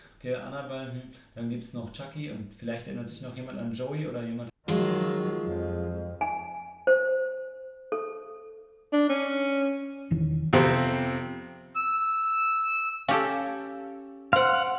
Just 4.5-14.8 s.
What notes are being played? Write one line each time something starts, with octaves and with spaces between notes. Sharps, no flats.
D#3 F3 F#3 G#3 F4
F2
G#5
C5
A4
D4
C#4
E1 D#3 E3
F2 C3 B3 C4
E6
C#4 G4 A4 F5
C5 F5 F#5 C6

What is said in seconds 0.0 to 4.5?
Okay, Annabelle, hm, dann gibt es noch Chucky und vielleicht erinnert sich noch jemand an Joey oder jemand